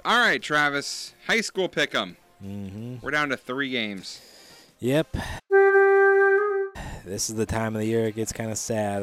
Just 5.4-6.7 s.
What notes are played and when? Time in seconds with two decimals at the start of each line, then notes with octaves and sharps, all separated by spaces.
5.51 G4
5.72 G4
6.38 G#4
6.50 G4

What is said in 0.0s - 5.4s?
All right, Travis, high school pick'em. Mm-hmm. We're down to three games. Yep.